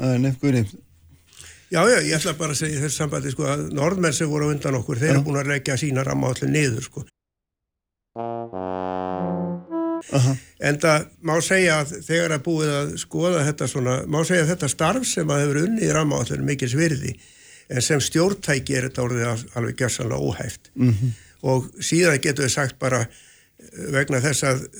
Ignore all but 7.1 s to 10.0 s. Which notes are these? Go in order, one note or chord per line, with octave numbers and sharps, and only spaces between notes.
A#2
F#2
F3
E4